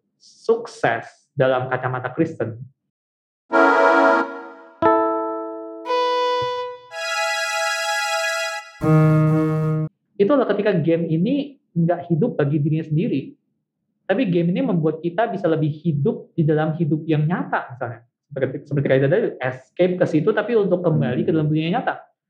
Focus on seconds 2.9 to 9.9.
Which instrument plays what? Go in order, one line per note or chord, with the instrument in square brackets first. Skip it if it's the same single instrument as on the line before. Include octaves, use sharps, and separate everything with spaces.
[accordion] A3 B3 C#4 E4 A#4
[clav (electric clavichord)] E4 A4
[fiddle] B4
[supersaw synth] E5 G#5 F6 G#6 B6 D#7
[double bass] D#3
D#3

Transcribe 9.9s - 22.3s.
itu adalah ketika game ini nggak hidup bagi dirinya sendiri, tapi game ini membuat kita bisa lebih hidup di dalam hidup yang nyata misalnya. Seperti, seperti kayak tadi, escape ke situ tapi untuk kembali ke dalam dunia nyata.